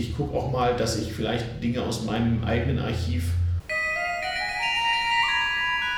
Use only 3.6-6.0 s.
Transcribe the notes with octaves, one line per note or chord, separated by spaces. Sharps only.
D#5 B6 D#7
F5 B6
F#5 A#6 D7
G#5 A#6 D7
B6 D#7
A#5 D7 F7
A#5 D7 F7
A#6 D7
B6
D6
B5 G#6
B5
B5 F#6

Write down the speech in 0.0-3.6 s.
Ich gucke auch mal, dass ich vielleicht Dinge aus meinem eigenen Archiv